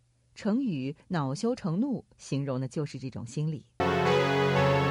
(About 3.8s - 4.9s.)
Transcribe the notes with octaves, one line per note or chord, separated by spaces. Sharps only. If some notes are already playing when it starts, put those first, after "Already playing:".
Already playing: F#2 C#3 F3 F#4 A4
F#2 C#3 F#3 G#4 B4
F2 C#3 F#3 A4 C#5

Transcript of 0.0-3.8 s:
成语“恼羞成怒”形容的就是这种心理。